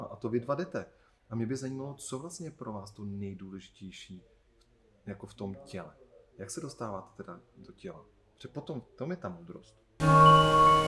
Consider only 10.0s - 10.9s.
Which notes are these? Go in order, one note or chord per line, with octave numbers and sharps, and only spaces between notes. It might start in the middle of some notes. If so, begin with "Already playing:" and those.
Already playing: D#3 C#4 D#4 C#6
F#7
C#7